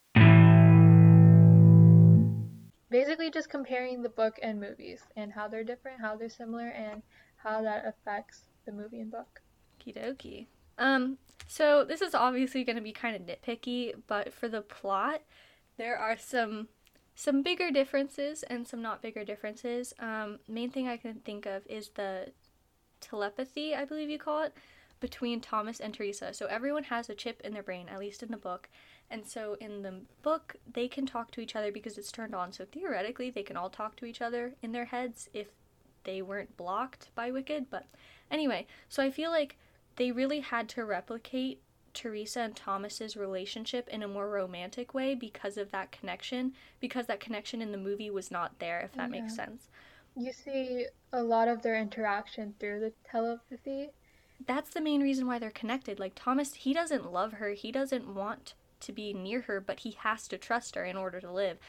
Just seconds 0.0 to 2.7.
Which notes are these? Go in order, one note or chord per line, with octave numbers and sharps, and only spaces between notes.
A2 E3